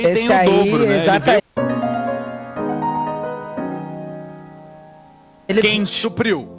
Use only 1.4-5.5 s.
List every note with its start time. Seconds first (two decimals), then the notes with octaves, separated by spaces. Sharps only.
1.57 B2 A#3 C#4 C#5
1.69 D#5
1.82 F5
1.93 F5
2.07 C#5
2.56 D#3 G#3 B3 D#4 D#5
2.69 F#5
2.82 A#5
2.95 A#5
3.07 D#5
3.23 B4
3.57 D#3 F#3 C#4 D#5